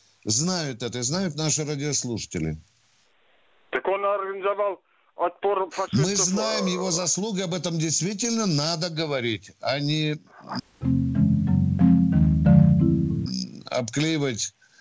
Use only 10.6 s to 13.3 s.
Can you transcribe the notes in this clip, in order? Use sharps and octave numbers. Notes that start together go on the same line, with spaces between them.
E2 C3 F3 A3 C4
F#2 C#3 E3 G#3 C#4
F#2 C#3 F#3 B3
F3 G#3 C4
D#2 D#3 G#3
F#2 D3 F3 G#3
E3 A3 C4 E4
A2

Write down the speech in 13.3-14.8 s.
обклеивать